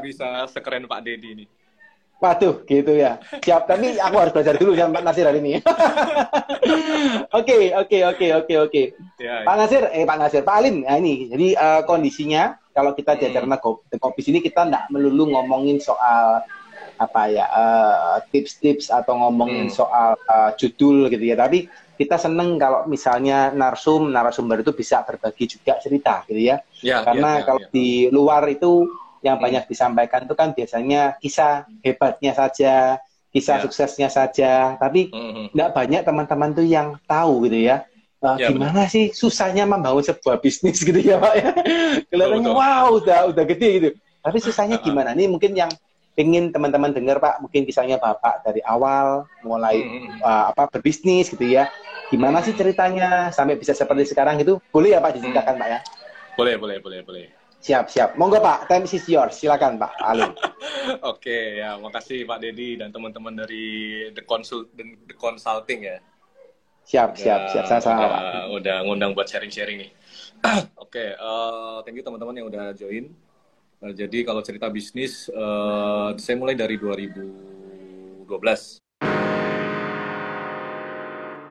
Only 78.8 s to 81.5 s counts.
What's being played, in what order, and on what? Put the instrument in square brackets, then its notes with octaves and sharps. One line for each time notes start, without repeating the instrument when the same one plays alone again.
[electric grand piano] G#2 B2 D3 D#3 F3 G#3